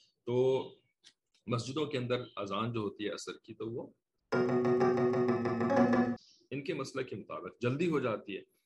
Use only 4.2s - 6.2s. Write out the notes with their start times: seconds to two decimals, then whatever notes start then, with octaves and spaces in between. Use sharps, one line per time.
4.32 B2 A#4
4.49 B2
4.65 B2
4.80 B2 G4
4.97 B2
5.13 B2
5.29 A#2
5.45 A#2
5.61 A#2
5.70 C#4
5.77 A#2 B3
5.93 A#2 B3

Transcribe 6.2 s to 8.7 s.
ان کے مسلک کے مطابق جلدی ہو جاتی ہے،